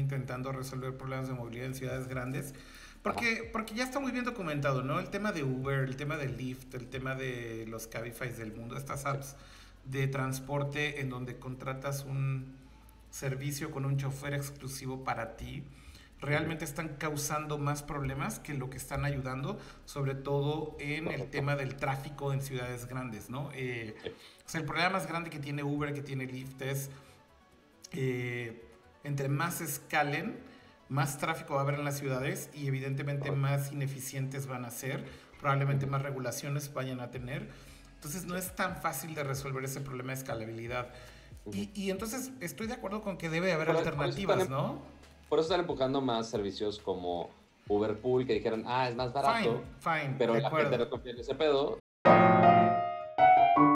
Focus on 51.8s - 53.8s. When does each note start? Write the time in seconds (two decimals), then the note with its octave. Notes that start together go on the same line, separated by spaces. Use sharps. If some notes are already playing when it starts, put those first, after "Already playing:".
52.05 B1 A2 F3 C#5 D#5
52.43 D#5 F5
53.18 E5 F#5
53.37 F5 G5
53.56 D3 B5 C#6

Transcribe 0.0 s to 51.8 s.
intentando resolver problemas de movilidad en ciudades grandes, porque, porque ya está muy bien documentado, ¿no? El tema de Uber, el tema de Lyft, el tema de los Cabify del mundo, estas apps de transporte en donde contratas un servicio con un chofer exclusivo para ti, realmente están causando más problemas que lo que están ayudando, sobre todo en el tema del tráfico en ciudades grandes, ¿no? Eh, o sea, el problema más grande que tiene Uber, que tiene Lyft es, eh, entre más escalen, más tráfico va a haber en las ciudades y evidentemente más ineficientes van a ser, probablemente más regulaciones vayan a tener. Entonces no es tan fácil de resolver ese problema de escalabilidad. Y, entonces estoy de acuerdo con que debe haber alternativas, ¿no? Por eso están empujando más servicios como Uberpool, que dijeron, ah, es más barato. Fine, fine. Pero la gente no confía en ese pedo.